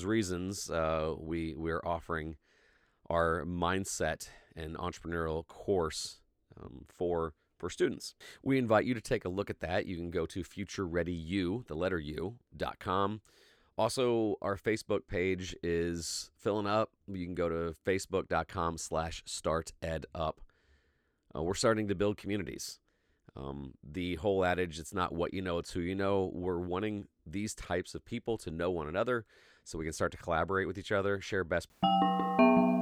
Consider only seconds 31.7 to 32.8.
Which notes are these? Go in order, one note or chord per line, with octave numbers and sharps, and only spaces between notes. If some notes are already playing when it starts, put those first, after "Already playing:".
F#3 G5
D4
D4
B3 E5
F#3